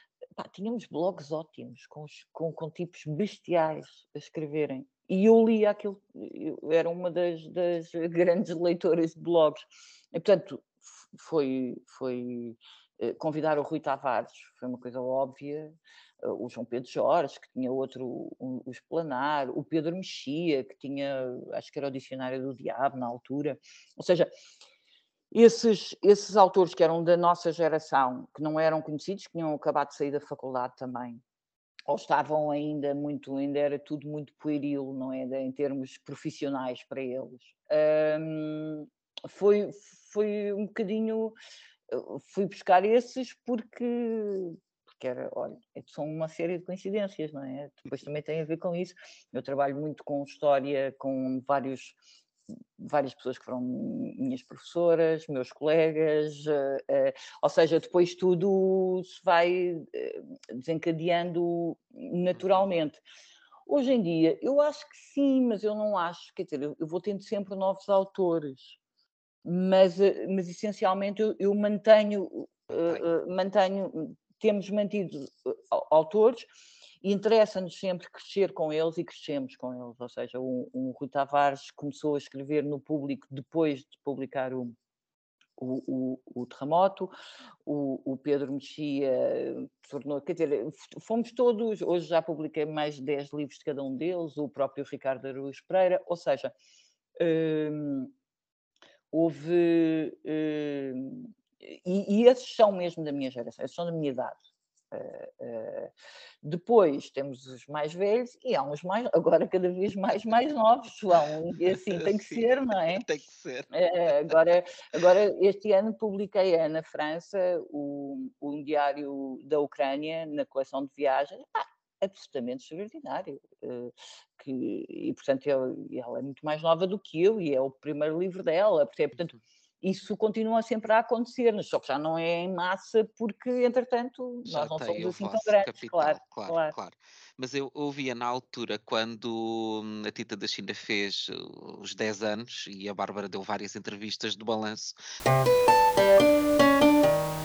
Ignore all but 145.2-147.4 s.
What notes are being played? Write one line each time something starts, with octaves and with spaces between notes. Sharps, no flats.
C3
B4
A5
G3
D4
C#4
D4
D#3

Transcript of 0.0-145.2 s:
pá, tínhamos blogs ótimos, com, com, com, tipos bestiais a escreverem. E eu li aquilo, eu era uma das, das grandes leitoras de blogs. E, portanto, foi, foi convidar o Rui Tavares, foi uma coisa óbvia, eh, o João Pedro Jorge, que tinha outro, o, o Esplanar, o Pedro Mexia, que tinha, acho que era o Dicionário do Diabo na altura. Ou seja, esses, esses autores que eram da nossa geração, que não eram conhecidos, que tinham acabado de sair da faculdade também, ou estavam ainda muito, ainda era tudo muito pueril, não é? Em termos profissionais para eles. Um, foi, foi um bocadinho. Fui buscar esses porque, porque era, olha, é são uma série de coincidências, não é? Depois também tem a ver com isso. Eu trabalho muito com história, com vários várias pessoas que foram minhas professoras, meus colegas, uh, uh, ou seja, depois tudo se vai uh, desencadeando naturalmente. Hoje em dia, eu acho que sim, mas eu não acho, quer dizer, eu, eu vou tendo sempre novos autores, mas, mas essencialmente eu, eu mantenho, mantenho, temos mantido autores e interessa-nos sempre crescer com eles e crescemos com eles. Ou seja, o, o Rui Tavares começou a escrever no público depois de publicar o, o, o, o, terremoto, o, o, Pedro Mexia tornou, quer dizer, fomos todos, hoje já publiquei mais de 10 livros de cada um deles, o próprio Ricardo Araújo Pereira, ou seja, hum, houve, hum, e, e, esses são mesmo da minha geração, esses são da minha idade, Uh, depois temos os mais velhos e há uns mais, agora cada vez mais mais novos, João, e assim tem que Sim, ser, não é? Tem que ser. Uh, agora, agora, este ano publiquei na França o, um diário da Ucrânia na coleção de viagens, ah, absolutamente extraordinário. Uh, que, e, portanto, eu, ela é muito mais nova do que eu e é o primeiro livro dela, portanto uhum isso continua sempre a acontecer, só que já não é em massa, porque, entretanto, já nós não somos assim tão grandes, capital, claro, claro, claro, claro. Mas eu ouvia na altura, quando hum, a Tita da China fez uh, os 10 anos, e a Bárbara deu várias entrevistas de balanço,